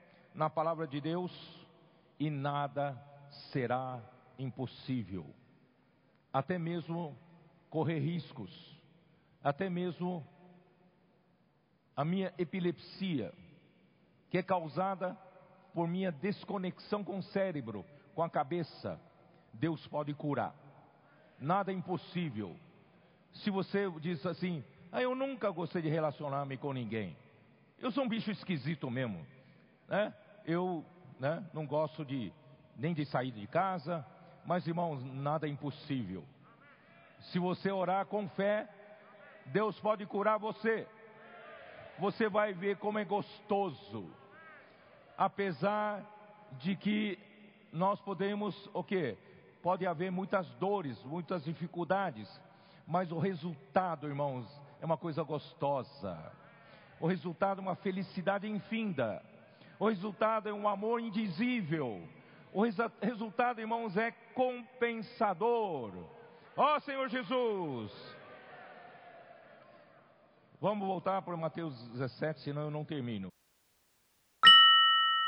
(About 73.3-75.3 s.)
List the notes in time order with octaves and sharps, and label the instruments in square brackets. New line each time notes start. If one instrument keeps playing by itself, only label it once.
[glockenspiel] E6 A#6 F#7